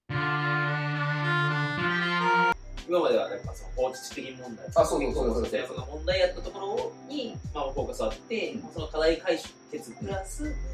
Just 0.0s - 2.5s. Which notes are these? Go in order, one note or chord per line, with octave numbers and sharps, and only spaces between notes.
D3 F4
F4
D4
D4
F4
D4
F3 F4
G4
F4
A#4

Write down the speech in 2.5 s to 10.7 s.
今まではやっぱその放置地的問題。あそうそうそうそうその問題やったところに、まあ、フォーカスあって、うん。その課題解決プラス、